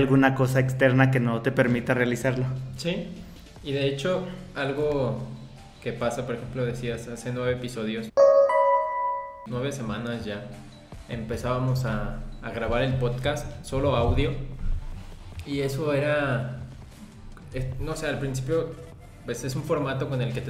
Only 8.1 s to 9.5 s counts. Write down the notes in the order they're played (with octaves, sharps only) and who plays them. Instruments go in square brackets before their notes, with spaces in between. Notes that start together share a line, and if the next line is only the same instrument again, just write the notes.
[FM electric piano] C#5 D#5
B5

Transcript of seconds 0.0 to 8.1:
alguna cosa externa que no te permita realizarlo. Sí, y de hecho algo que pasa, por ejemplo, decías, hace nueve episodios,